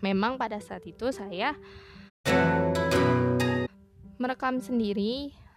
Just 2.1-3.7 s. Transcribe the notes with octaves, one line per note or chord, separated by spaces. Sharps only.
F2 E3 F#3 A3 E5 F#5
E4
F#2 B2 E4 C#5 G5 B5
G#4 A#5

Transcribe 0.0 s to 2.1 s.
Memang pada saat itu saya